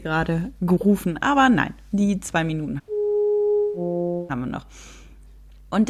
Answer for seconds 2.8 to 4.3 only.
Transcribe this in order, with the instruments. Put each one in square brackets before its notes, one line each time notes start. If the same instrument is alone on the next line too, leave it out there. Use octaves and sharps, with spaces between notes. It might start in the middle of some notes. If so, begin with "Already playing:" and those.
[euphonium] G#4
F3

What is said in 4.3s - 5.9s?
haben wir noch. Und